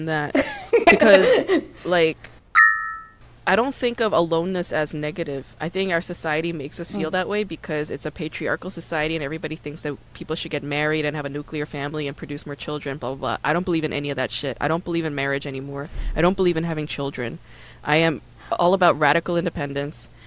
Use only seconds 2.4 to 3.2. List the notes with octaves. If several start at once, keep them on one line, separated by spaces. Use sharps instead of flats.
D#6 E6 A6 A#6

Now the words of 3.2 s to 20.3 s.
I don't think of aloneness as negative. I think our society makes us feel Mm. that way because it's a patriarchal society and everybody thinks that people should get married and have a nuclear family and produce more children, blah, blah, blah. I don't believe in any of that shit. I don't believe in marriage anymore. I don't believe in having children. I am all about radical independence.